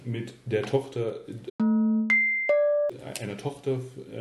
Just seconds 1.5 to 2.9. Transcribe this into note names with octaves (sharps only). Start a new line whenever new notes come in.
A3
C7
D5